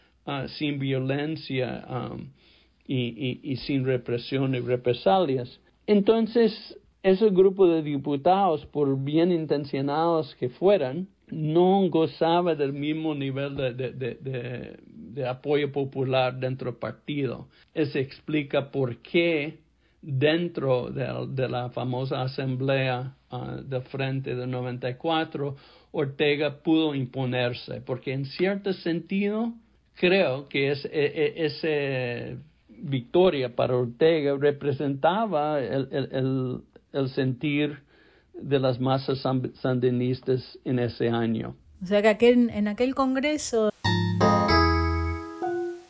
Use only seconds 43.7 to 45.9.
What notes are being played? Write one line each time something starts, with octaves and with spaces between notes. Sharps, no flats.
G#2 F3 A5 A#5
F2 G#3
E2 E4 G#4 C#7
F4 F#5